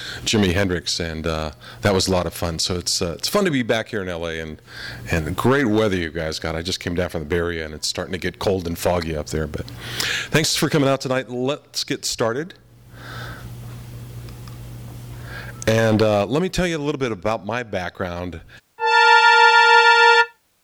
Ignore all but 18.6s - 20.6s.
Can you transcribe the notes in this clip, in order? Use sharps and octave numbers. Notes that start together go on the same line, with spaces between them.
A#4 A5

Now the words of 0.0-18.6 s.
Jimi Hendrix, and uh, that was a lot of fun. So it's, uh, it's fun to be back here in LA and, and great weather you guys got. I just came down from the Bay Area and it's starting to get cold and foggy up there. But thanks for coming out tonight. Let's get started. And uh, let me tell you a little bit about my background